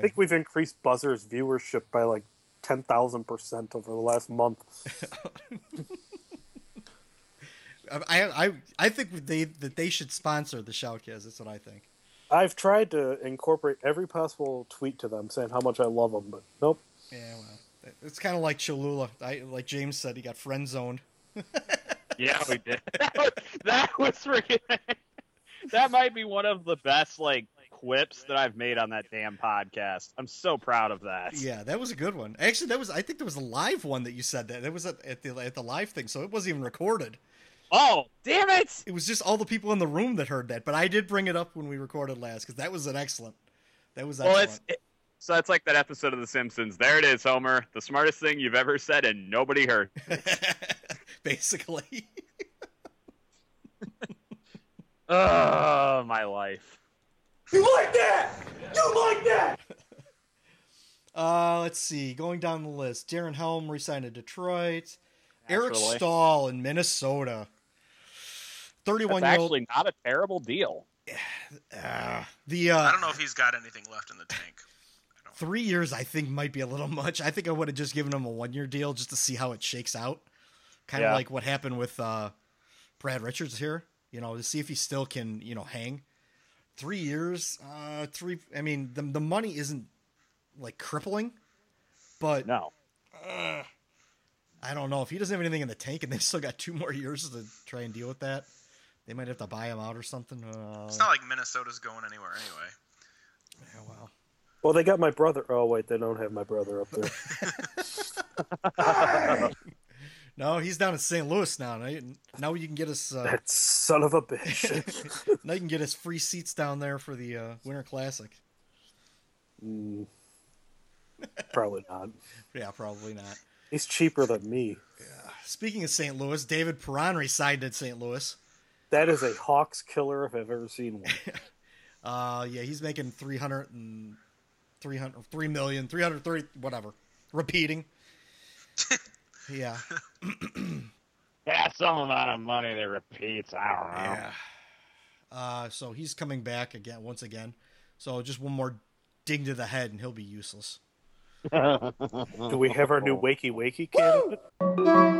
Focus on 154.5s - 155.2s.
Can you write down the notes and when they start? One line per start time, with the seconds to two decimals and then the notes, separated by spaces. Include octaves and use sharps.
154.61 F#3
154.78 F#4
154.84 E4
154.95 F#3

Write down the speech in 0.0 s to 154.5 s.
I think we've increased Buzzr's viewership by like ten thousand percent over the last month. I I I think they that they should sponsor the Shoutcast. That's what I think. I've tried to incorporate every possible tweet to them saying how much I love them, but nope. Yeah, well, it's kind of like Cholula. I like James said, he got friend zoned. Yeah, we did. That was, that was freaking. that might be one of the best like quips that I've made on that damn podcast. I'm so proud of that. Yeah, that was a good one. Actually, that was I think there was a live one that you said that. That was at, at the at the live thing, so it wasn't even recorded. Oh, damn it! It was just all the people in the room that heard that. But I did bring it up when we recorded last because that was an excellent. That was Well, excellent. it's it, so it's like that episode of The Simpsons. There it is, Homer. The smartest thing you've ever said, and nobody heard. basically. oh, my life. You like that? You like that? Uh, let's see. Going down the list, Darren Helm resigned to Detroit. Eric Naturally. Staal in Minnesota. Thirty-one That's year old. actually not a terrible deal. Uh, the uh, I don't know if he's got anything left in the tank. Three years I think might be a little much. I think I would have just given him a one-year deal just to see how it shakes out. Kind of Yeah. like what happened with uh, Brad Richards here. You know, to see if he still can you know hang. Three years. Uh, three. I mean, the the money isn't like crippling, but No. uh, I don't know if he doesn't have anything in the tank, and they've still got two more years to try and deal with that. They might have to buy him out or something. Uh, It's not like Minnesota's going anywhere anyway. yeah, well, Well, they got my brother. Oh wait, they don't have my brother up there. no, he's down in St. Louis now. Now you, can get us. Uh, that son of a bitch. now you can get us free seats down there for the uh, Winter Classic. Mm, probably not. Yeah, probably not. He's cheaper than me. Yeah. Speaking of St. Louis, David Perron resigned in St. Louis. That is a Hawks killer if I've ever seen one. Uh, yeah, he's making 300 and 300, 3 million, 330, whatever. Repeating. yeah. Yeah, some amount of money that repeats. I don't know. Yeah. Uh, so he's coming back again, once again. So just one more ding to the head and he'll be useless. Do we have our new wakey wakey candidate?